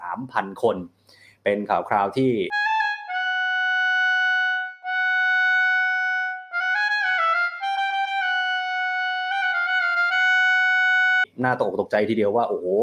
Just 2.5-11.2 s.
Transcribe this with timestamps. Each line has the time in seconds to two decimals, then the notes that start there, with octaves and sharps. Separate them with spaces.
2.51 G#5
2.66 A5
2.80 G#5
3.09 F#5
4.85 F#5
6.53 F5
6.60 F#5
6.75 G#5
6.89 G#5
7.04 F#5
7.18 E5
7.33 F5
7.62 G5
7.77 G5
7.92 G5
8.06 G5
8.21 F#5
9.31 G5
9.42 F#5
9.53 F5
9.67 F#5
9.82 F5
9.96 F5
10.11 F#5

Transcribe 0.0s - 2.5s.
3,000 คน เป็นข่าวคราวที่